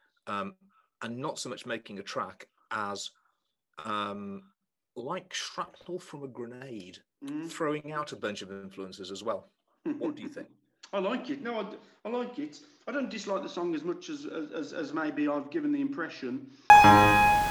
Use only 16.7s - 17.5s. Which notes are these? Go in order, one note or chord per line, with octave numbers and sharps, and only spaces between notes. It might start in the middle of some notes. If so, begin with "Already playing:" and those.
Already playing: G#5
G#2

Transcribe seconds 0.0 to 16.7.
um, and not so much making a track as um, like shrapnel from a grenade, mm. throwing out a bunch of influences as well. what do you think? I like it. No, I, I like it. I don't dislike the song as much as as, as maybe I've given the impression.